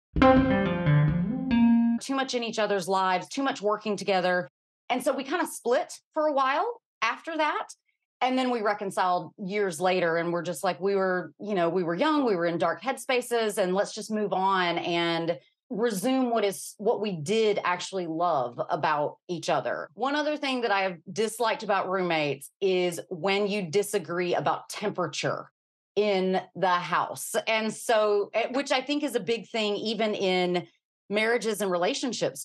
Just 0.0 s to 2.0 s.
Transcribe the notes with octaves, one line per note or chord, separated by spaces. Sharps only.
A#3
C4
C4
G3
F3
D3
F3
C4
A#3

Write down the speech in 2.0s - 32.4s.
too much in each other's lives, too much working together. And so we kind of split for a while after that and then we reconciled years later and we're just like we were you know we were young we were in dark headspaces and let's just move on and resume what is what we did actually love about each other. One other thing that I have disliked about roommates is when you disagree about temperature in the house. And so eh, which I think is a big thing even in marriages and relationships